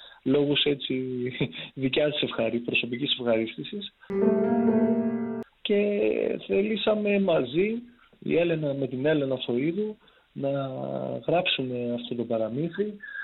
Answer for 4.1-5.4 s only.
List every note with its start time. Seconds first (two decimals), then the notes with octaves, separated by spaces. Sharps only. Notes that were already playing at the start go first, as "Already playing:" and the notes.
Already playing: G3
4.21 A3
4.44 A#3
4.67 A3